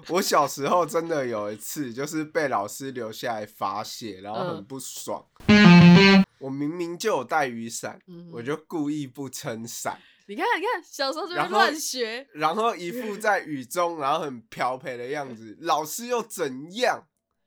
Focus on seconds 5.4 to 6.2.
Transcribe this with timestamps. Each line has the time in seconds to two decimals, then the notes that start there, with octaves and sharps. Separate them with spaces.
5.49 G#3
5.64 F3
5.81 F3
5.96 G3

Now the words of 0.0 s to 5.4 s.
我小时候真的有一次，就是被老师留下来罚写，然后很嗯不爽。